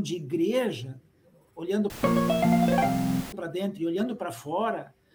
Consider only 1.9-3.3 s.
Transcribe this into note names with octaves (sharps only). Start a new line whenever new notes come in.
A#2 F3 A#3 C#5
C#5
E5
A#2 F3 A#3 F5
F5
F5
C5
C#5
G5
F2 C3 G3 F5